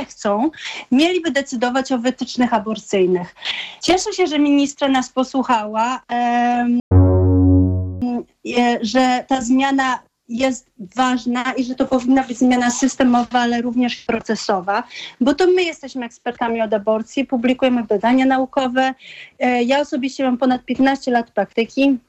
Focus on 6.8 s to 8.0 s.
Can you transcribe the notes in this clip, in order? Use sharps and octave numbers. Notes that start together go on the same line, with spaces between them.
F#2